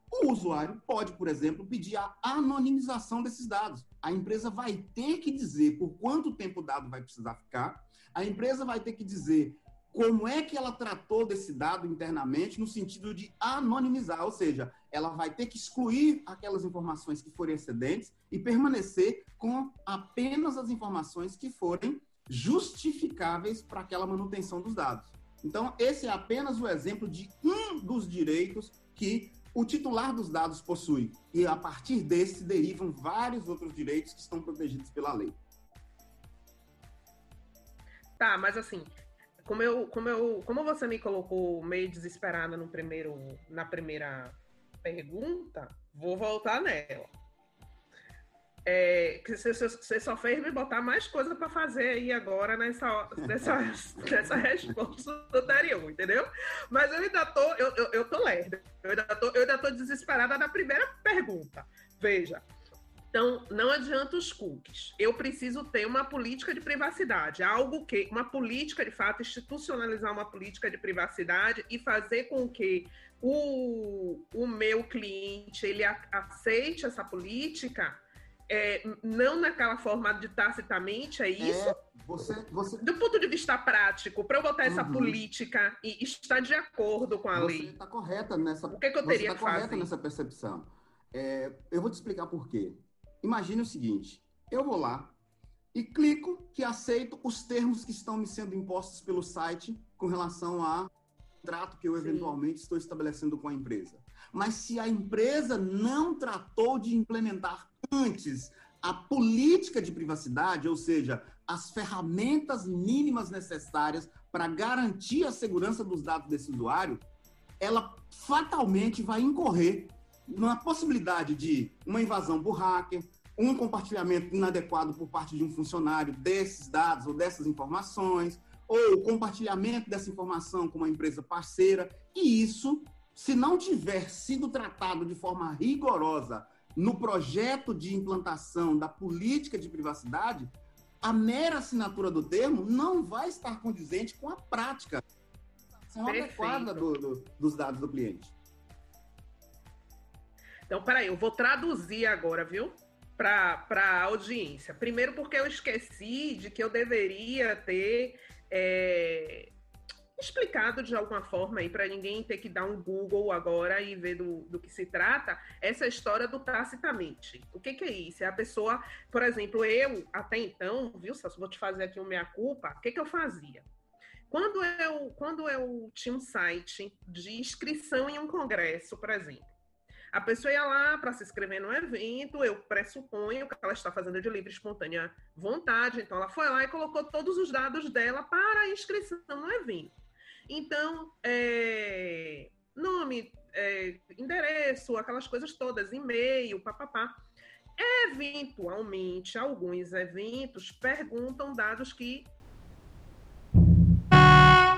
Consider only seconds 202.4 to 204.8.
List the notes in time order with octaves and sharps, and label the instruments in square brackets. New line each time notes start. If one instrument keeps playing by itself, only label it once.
[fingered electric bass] A#1 F2 E3
[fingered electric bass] B1 D3 F#3 [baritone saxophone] F#4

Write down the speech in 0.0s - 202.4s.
O usuário pode, por exemplo, pedir a anonimização desses dados. A empresa vai ter que dizer por quanto tempo o dado vai precisar ficar, a empresa vai ter que dizer como é que ela tratou desse dado internamente no sentido de anonimizar, ou seja, ela vai ter que excluir aquelas informações que forem excedentes e permanecer com apenas as informações que forem justificáveis para aquela manutenção dos dados. Então, esse é apenas o exemplo de um dos direitos que o titular dos dados possui. E a partir desse derivam vários outros direitos que estão protegidos pela lei. Tá, mas assim, como eu, como eu, como você me colocou meio desesperada no primeiro, na primeira pergunta, vou voltar nela. É, que você só fez me botar mais coisa para fazer aí agora nessa, nessa, nessa resposta anterior, entendeu? Mas eu ainda tô, eu, eu, eu tô lerda, eu ainda tô, eu ainda tô desesperada na primeira pergunta. Veja, então, não adianta os cookies. Eu preciso ter uma política de privacidade, algo que, uma política de fato, institucionalizar uma política de privacidade e fazer com que o, o meu cliente ele aceite essa política, é, não naquela forma de tacitamente, é isso? É, você, você... Do ponto de vista prático, para eu botar essa uhum. política e estar de acordo com a você lei. Você está correta nessa. O que, que eu teria tá que fazer? correta nessa percepção. É, eu vou te explicar por quê. Imagine o seguinte: eu vou lá e clico que aceito os termos que estão me sendo impostos pelo site com relação a contrato que eu eventualmente Sim. estou estabelecendo com a empresa. Mas se a empresa não tratou de implementar antes a política de privacidade, ou seja, as ferramentas mínimas necessárias para garantir a segurança dos dados desse usuário, ela fatalmente vai incorrer na possibilidade de uma invasão por hacker, um compartilhamento inadequado por parte de um funcionário desses dados ou dessas informações, ou o compartilhamento dessa informação com uma empresa parceira, e isso, se não tiver sido tratado de forma rigorosa no projeto de implantação da política de privacidade, a mera assinatura do termo não vai estar condizente com a prática adequada do, do, dos dados do cliente. Então, peraí, eu vou traduzir agora, viu? Para a audiência. Primeiro, porque eu esqueci de que eu deveria ter é, explicado de alguma forma aí, para ninguém ter que dar um Google agora e ver do, do que se trata, essa história do tacitamente. O que, que é isso? É a pessoa, por exemplo, eu, até então, viu, Celso, vou te fazer aqui o meia-culpa, o que, que eu fazia? Quando eu, quando eu tinha um site de inscrição em um congresso, por exemplo, a pessoa ia lá para se inscrever no evento, eu pressuponho que ela está fazendo de livre espontânea vontade, então ela foi lá e colocou todos os dados dela para a inscrição no evento. Então, é, nome, é, endereço, aquelas coisas todas, e-mail, papapá. Eventualmente, alguns eventos perguntam dados que